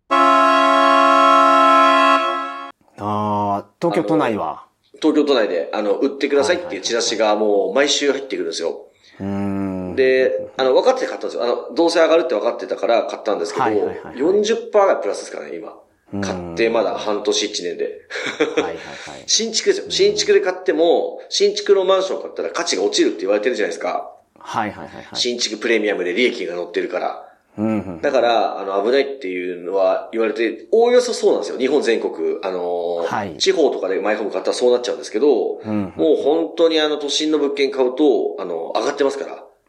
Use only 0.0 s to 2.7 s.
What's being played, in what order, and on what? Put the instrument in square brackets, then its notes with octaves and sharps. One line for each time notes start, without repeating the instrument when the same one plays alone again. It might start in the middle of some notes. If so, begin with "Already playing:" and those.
[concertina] C#4 F4 C#5 E5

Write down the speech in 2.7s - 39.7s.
ああ、東京都内は？東京都内で、あの、売ってくださいっていうチラシがもう毎週入ってくるんですよ。で、あの、分かってて買ったんですよ。あの、どうせ上がるって分かってたから買ったんですけど、はいはいはいはい40%ぐらいプラスですからね、今。うん買ってまだ半年1年で。はいはいはい。新築ですよ。新築で買っても、新築のマンション買ったら価値が落ちるって言われてるじゃないですか。はいはいはいはい。新築プレミアムで利益が乗ってるから。だから、あの、危ないっていうのは言われて、おおよそそうなんですよ。日本全国、あのーはい地方とかでマイホーム買ったらそうなっちゃうんですけど、うんもう本当にあの、都心の物件買うと、あの、上がってますから。